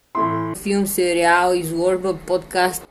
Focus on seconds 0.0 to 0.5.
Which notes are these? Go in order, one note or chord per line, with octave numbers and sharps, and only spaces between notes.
A2 E3 A3 E4 C6